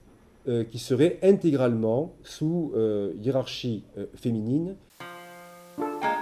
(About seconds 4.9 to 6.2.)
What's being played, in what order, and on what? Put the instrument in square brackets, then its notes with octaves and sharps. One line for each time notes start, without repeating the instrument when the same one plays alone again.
[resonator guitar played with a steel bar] F3
[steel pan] D4 F4 A4
[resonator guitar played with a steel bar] G#3 A#3 G5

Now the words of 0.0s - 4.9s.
qui serait intégralement sous hiérarchie féminine,